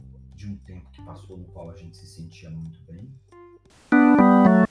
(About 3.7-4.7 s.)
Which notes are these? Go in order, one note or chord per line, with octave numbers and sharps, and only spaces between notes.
B3 D4
G3 B3
F#3 A3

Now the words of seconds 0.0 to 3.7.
de um tempo que passou no qual a gente se sentia muito bem.